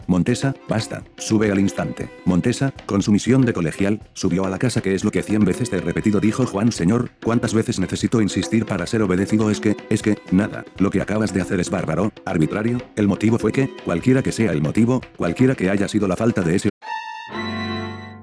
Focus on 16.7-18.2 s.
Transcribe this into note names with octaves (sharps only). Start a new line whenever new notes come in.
A5 A#5
G1 A3 F4 F#4 B6